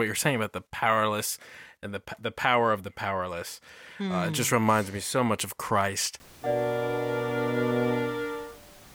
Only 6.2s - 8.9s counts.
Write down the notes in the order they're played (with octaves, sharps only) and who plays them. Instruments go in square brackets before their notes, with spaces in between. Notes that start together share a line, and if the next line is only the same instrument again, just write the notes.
[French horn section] B2 [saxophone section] D4 A#4 [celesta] D5 F#5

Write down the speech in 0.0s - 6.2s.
What you're saying about the powerless and the the power of the powerless. Uh, it just reminds me so much of Christ.